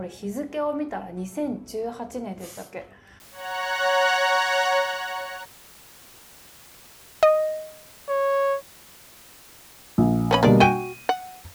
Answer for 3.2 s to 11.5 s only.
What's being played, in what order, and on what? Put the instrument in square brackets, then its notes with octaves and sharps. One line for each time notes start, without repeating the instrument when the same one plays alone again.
[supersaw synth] C#5 F#5 A#5 F#6
[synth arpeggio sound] D#5
[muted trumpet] C#5
[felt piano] A#1
[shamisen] B3 C#4 B5
[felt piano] B2 G3 A#3 [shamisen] G#3 D4 D5
[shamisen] F#4 G5 G#5 [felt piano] D#7
[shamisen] F#5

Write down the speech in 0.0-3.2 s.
これ日付を見たら2018年でしたっけ？